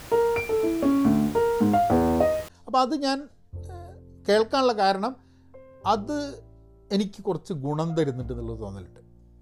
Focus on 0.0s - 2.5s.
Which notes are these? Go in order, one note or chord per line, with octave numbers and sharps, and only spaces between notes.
A#4
D7
A4
E4
C#4
D2
A#4
G#2
F5
E2
D#5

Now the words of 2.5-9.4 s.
അപ്പോൾ അത് ഞാൻ കേൾക്കാനുള്ള കാരണം അത് എനിക്ക് കുറച്ച് ഗുണം തരുന്നുണ്ട് എന്നുള്ളത് തോന്നലുണ്ട്.